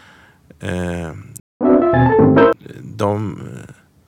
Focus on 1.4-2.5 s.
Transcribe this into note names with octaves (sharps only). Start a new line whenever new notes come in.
B3 C4 D4 F#4 E5
F4 E5
D#2 B2 C4 G#5 A6
A4 A5
G#2 D#3 A3 C4 C#4 G4
C#4 E4 A#4 C5 E6 G6